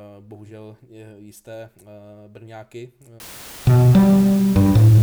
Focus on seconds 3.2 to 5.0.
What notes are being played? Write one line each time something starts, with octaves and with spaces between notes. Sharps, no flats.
B2
G3
G2
A2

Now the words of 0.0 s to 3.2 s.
bohužel jisté brňáky,